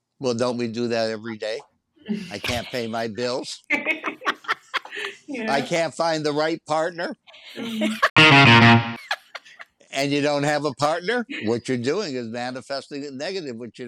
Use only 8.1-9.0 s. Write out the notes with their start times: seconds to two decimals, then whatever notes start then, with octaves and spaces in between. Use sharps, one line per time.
8.18 D#3
8.32 C#3
8.47 A#2
8.62 A#2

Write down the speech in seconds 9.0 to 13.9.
and you don't have a partner, what you're doing is manifesting a negative, which you